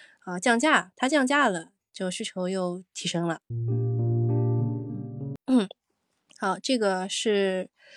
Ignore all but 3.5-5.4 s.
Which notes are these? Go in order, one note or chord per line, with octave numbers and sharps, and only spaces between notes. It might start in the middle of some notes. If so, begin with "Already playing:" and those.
Already playing: A#2
A#3 D4 G4
A#2
A#3 D4 G4
C#3
G3 A#3
C#3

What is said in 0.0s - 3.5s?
啊降价，它降价了，就需求又提升了。